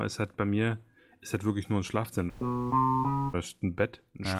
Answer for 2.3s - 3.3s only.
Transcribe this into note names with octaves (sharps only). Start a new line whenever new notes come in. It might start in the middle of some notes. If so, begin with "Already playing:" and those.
B2
C3
C#3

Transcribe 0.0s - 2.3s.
ist halt bei mir, ist halt wirklich nur ein Schlafzimmer.